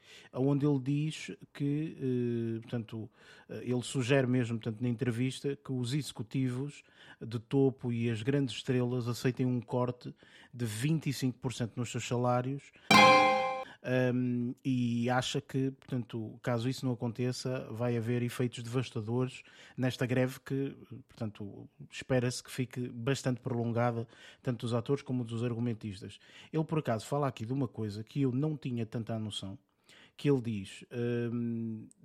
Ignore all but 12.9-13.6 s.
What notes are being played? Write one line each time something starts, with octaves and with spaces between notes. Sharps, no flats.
C5 G5 G#5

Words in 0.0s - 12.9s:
onde ele diz que, eh, portanto, eh, ele sugere mesmo, portanto, na entrevista, que os executivos de topo e as grandes estrelas aceitem um corte de 25% nos seus salários